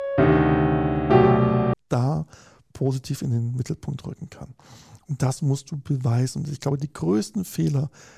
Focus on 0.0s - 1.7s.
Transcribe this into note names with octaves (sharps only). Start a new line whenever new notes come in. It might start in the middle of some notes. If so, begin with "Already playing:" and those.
Already playing: C#5
D2 C3 D#3
C2 B2 F#3 A3 G4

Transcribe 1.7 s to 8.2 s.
da positiv in den Mittelpunkt rücken kann. Und das musst du beweisen. Und ich glaube, die größten Fehler,